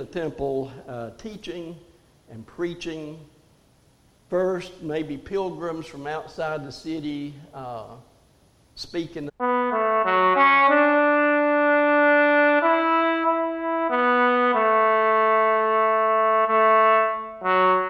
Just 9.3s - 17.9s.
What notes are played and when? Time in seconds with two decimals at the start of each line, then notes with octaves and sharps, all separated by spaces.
9.40 B3
9.72 A3
10.05 F#3
10.36 C#4
10.69 D4
12.62 E4
13.26 E4
13.90 B3
14.55 A3
16.47 A3
17.43 F#3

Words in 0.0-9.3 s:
the temple, uh, teaching and preaching. First, maybe pilgrims from outside the city uh, speaking